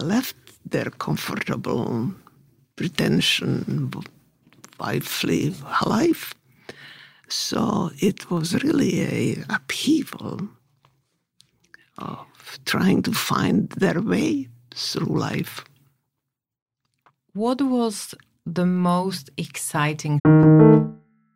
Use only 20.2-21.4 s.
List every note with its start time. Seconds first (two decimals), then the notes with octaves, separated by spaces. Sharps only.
20.25 D#3
20.43 D#3
20.59 A3